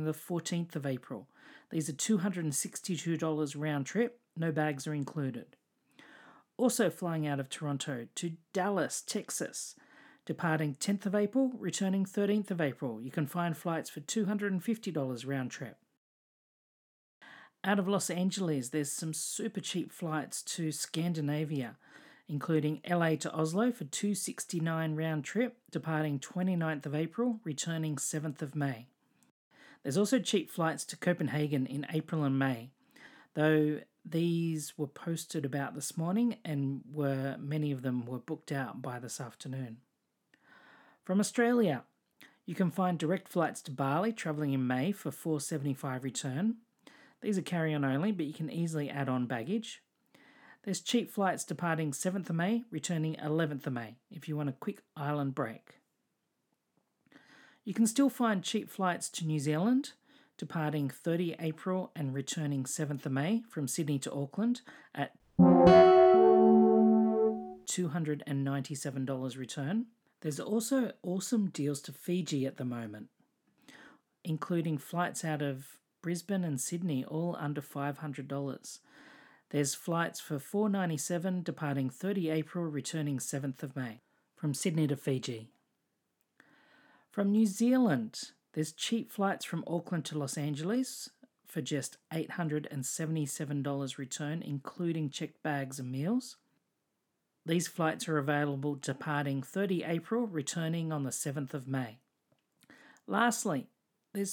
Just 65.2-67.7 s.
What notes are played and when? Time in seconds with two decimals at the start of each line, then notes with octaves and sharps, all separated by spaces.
65.39 F3 F#3 C4
65.67 F#4 E5
66.14 A3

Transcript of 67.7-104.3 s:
$297 return. There's also awesome deals to Fiji at the moment, including flights out of Brisbane and Sydney, all under $500. There's flights for 497 departing 30 April, returning 7th of May from Sydney to Fiji. From New Zealand, there's cheap flights from Auckland to Los Angeles for just $877 return, including checked bags and meals. These flights are available departing 30 April, returning on the 7th of May. Lastly, there's